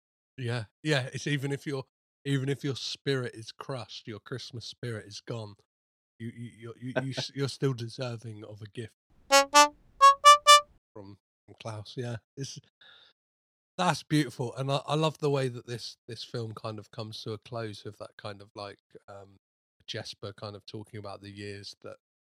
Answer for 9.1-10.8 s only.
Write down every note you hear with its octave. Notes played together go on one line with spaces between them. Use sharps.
C#4
D4
C#5
D5
D5